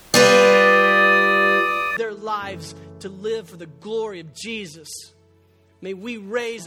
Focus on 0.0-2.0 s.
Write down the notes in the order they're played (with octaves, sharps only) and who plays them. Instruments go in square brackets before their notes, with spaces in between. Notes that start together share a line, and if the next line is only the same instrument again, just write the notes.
[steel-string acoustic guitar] G3 F4 B4 [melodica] D5 D#6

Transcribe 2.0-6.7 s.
their lives to live for the glory of Jesus. May we raise